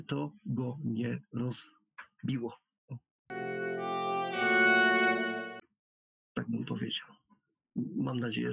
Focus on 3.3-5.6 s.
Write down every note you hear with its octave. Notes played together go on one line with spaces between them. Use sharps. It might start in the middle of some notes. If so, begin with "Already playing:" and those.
Already playing: C3 F3 A3 F#4
G4
A#2 F#3 A3 F#4